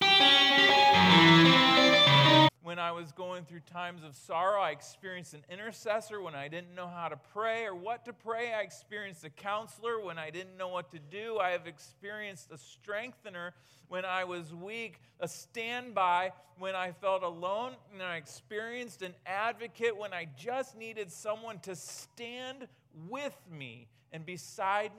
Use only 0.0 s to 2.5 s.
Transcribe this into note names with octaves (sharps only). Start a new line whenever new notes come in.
G4
C#4
G4
G#5
F#2
E3
C4
D5
D5
C#3
D#4